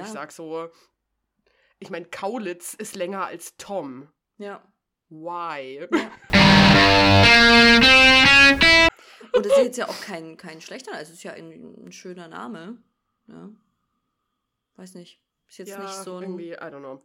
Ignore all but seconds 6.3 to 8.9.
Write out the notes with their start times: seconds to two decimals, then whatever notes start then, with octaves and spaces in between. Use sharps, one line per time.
6.35 G2 D#3
6.75 G2
7.23 A#3
7.83 C4
8.25 C#4
8.62 E4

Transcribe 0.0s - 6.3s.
ich sage so, ich meine, Kaulitz ist länger als Tom. Ja. Why?